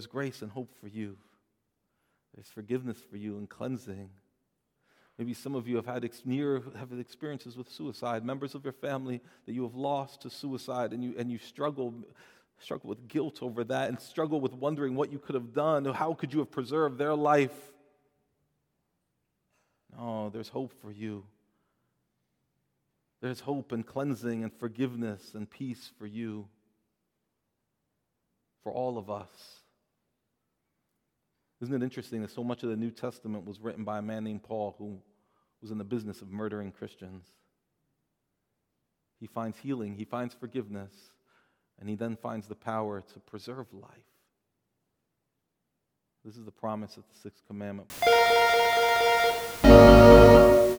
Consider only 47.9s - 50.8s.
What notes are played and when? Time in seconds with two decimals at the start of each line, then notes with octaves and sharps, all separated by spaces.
48.02 A#4 F5
49.64 G#1 A#3 C#4 F#4 D5 D#5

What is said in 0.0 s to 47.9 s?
is grace and hope for you. There's forgiveness for you and cleansing. Maybe some of you have had ex- near have experiences with suicide, members of your family that you have lost to suicide, and you and you struggle struggle with guilt over that, and struggle with wondering what you could have done, how could you have preserved their life. No, there's hope for you. There's hope and cleansing and forgiveness and peace for you, for all of us. Isn't it interesting that so much of the New Testament was written by a man named Paul who was in the business of murdering Christians. He finds healing, he finds forgiveness, and he then finds the power to preserve life. This is the promise that the sixth commandment